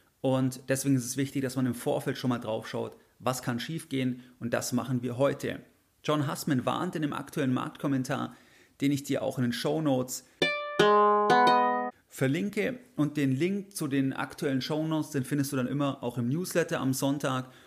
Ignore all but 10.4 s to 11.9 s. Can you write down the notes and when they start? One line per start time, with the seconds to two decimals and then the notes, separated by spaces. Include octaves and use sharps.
10.42 D5
10.79 G#3
11.30 B3
11.47 D#5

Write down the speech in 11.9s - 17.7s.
verlinke und den Link zu den aktuellen Shownotes, den findest du dann immer auch im Newsletter am Sonntag,